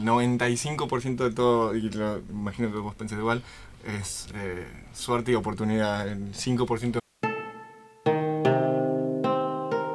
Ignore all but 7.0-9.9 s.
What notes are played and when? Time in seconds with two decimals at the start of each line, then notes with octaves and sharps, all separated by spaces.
7.23 A4
8.06 D#3
8.45 C3
9.24 C4
9.71 A#4